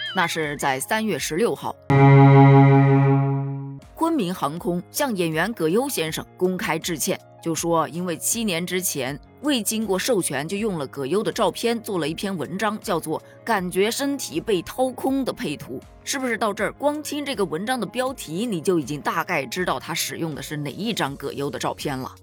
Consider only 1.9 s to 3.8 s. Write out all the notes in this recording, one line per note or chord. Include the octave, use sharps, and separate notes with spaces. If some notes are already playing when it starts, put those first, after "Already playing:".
Already playing: C#3